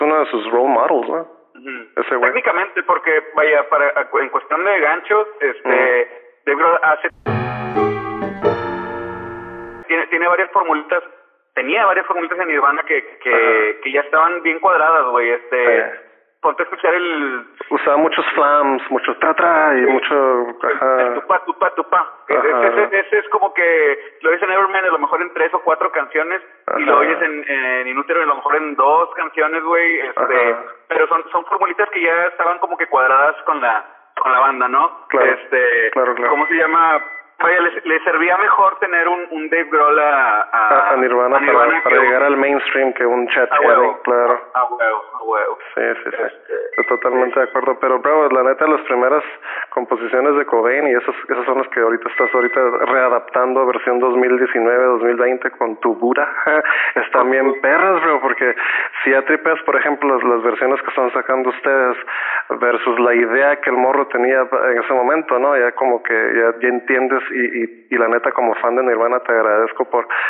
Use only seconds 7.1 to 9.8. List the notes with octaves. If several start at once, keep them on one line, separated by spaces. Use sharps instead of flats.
D2 B2
A2 G4 G#4 C#6 D6
G3
F#2 A#2 A4 D5